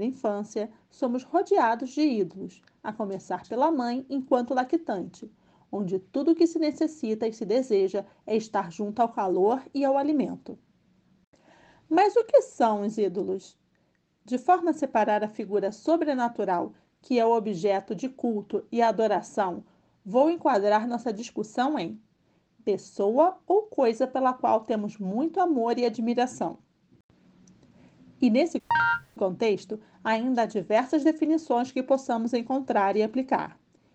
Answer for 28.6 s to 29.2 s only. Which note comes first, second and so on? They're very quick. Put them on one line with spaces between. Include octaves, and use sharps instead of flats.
A#5 G6 F6